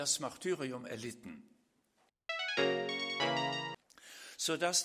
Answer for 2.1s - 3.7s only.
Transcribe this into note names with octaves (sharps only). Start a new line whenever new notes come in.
E5
F#5
G#5
C#3 F#3 A#3 A#5
C#6
C#6
C#6
C#3 E3 A#3 B5
A#5
A#5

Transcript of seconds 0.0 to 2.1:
das Martyrium erlitten,